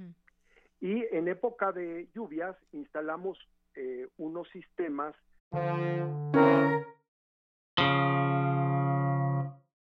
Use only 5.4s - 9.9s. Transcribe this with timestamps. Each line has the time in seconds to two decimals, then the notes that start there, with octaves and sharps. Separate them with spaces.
5.53 D3 F3
6.34 C#3 E3 C4 C#4 A#4
7.78 C#3 F3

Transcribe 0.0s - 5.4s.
Y en época de lluvias instalamos eh, unos sistemas